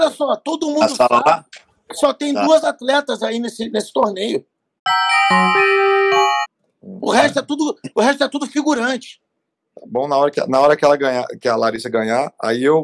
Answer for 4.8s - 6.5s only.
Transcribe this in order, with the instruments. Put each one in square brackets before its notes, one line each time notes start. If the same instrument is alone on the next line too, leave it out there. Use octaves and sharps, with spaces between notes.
[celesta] F#5 A#5 [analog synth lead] G5 [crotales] E6 B6
[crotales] D#6 A#6 D7
[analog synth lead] F#3 [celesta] G#5 C6 [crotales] A#6
[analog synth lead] G4 [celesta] G5 A6 D#7
[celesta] F5 G#5 [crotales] C#6 F#7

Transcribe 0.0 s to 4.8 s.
olha só, todo mundo sabe. lá? Só tem Tá. duas atletas aí nesse, nesse torneio.